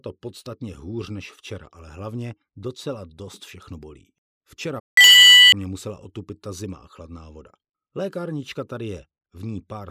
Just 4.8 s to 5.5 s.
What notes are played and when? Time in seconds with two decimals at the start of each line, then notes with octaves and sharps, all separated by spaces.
4.97 B6
5.01 G7
5.04 F#7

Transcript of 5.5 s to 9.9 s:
mě musela otupit ta zima a chladná voda. Lékárnička tady je, v ní pár